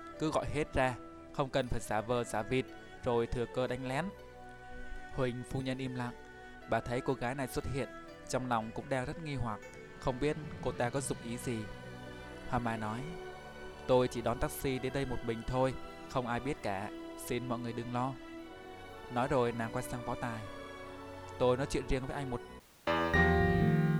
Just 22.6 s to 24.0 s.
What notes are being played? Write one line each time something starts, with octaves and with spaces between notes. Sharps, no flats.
E2 D5
E2 F3 G4 A#6
G#1 B2
D#3 A3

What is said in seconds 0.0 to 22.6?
cứ gọi hết ra, không cần phải giả vờ giả vịt, rồi thừa cơ đánh lén. Huỳnh phu nhân im lặng, bà thấy cô gái này xuất hiện trong lòng cũng đang rất nghi hoặc, Không biết cô ta có dụng ý gì. Hoa Mai nói, Tôi chỉ đón taxi đến đây một mình thôi, Không ai biết cả, Xin mọi người đừng lo. Nói rồi nàng quay sang Võ Tài, Tôi nói chuyện riêng với anh một